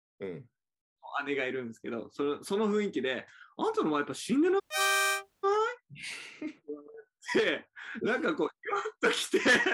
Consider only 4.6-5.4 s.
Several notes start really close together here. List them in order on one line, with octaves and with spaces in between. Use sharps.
D#5 G5 G4